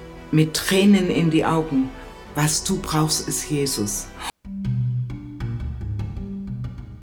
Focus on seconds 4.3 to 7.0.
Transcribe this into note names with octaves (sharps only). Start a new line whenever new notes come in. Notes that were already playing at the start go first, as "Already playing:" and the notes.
G3
B2
D4
A#2
D2
G#2
D2
G3
B2
F#2
G#2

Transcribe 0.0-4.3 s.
mit Tränen in die Augen, was du brauchst, ist Jesus.